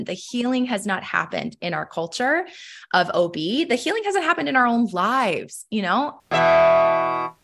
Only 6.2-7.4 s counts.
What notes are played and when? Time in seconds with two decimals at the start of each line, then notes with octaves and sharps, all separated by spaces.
6.31 B2 E3 E5